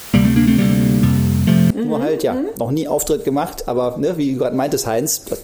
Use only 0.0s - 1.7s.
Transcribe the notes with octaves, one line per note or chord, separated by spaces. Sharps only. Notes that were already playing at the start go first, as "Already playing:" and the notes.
D2 C3 G3 A#3
A3 C4
A#3 D4
A3 C4
D2 C3 G3 A#3
F2 C3
C3 F3 A3